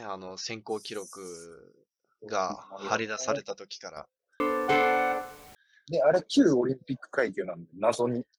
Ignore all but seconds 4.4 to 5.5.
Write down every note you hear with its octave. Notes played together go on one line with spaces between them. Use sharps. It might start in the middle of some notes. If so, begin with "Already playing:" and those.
Already playing: B3 D4 A4 C5
B3 D4 A4 C5 F#5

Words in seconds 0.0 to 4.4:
あの、選考記録が張り出された時から。